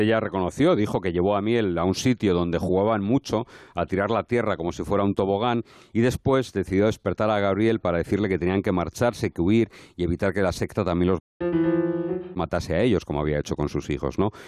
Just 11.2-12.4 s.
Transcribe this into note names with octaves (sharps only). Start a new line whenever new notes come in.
F3
E3
F3
F#3